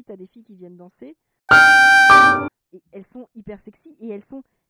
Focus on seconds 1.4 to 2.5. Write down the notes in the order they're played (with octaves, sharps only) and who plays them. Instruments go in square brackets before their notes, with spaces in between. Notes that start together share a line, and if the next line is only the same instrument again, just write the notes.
[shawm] G5 [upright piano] F6
[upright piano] D6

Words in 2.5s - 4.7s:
et elles sont hyper sexy et elles sont